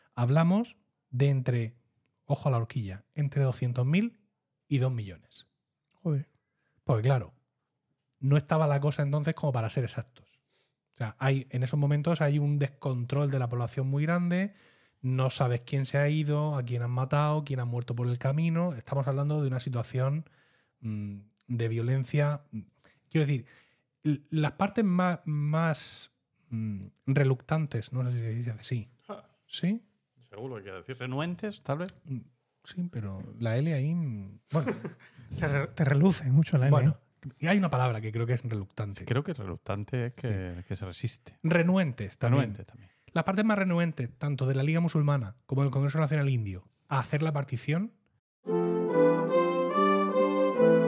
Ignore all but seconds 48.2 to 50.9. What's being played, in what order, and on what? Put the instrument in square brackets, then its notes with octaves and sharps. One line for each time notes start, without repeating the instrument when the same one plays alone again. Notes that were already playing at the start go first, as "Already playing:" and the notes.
[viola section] F3 A3 C4 A4
E3 G3 B3 D4 B4
F3 C4 C5
G3 D4 D5
G3 D4 C5
E3 A3 C4 B4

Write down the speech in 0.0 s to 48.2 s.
hablamos de entre, ojo a la horquilla, entre 200.000 y 2 millones. Joder. Porque claro, no estaba la cosa entonces como para ser exactos. O sea, hay, en esos momentos hay un descontrol de la población muy grande, no sabes quién se ha ido, a quién han matado, quién ha muerto por el camino. Estamos hablando de una situación mm, de violencia. Quiero decir, las partes más, más mm, reluctantes, no sé si se dice así. ¿Sí? Seguro que quiere decir renuentes, tal vez. Sí, pero la L ahí. mm, Bueno, Te, re- te reluce mucho la N. bueno. Y hay una palabra que creo que es reluctante. Creo que reluctante es que, que se resiste. Renuentes también. Renuente también. Las partes más renuentes, tanto de la Liga Musulmana como del Congreso Nacional Indio, a hacer la partición,